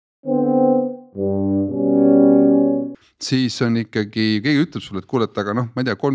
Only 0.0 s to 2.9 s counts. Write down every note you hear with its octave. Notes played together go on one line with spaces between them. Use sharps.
D3 B3 C4
G2
B2 G3 C#4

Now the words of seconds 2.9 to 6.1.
siis on ikkagi, keegi ütleb sulle, et kuule, et aga noh, ma ei tea, kolm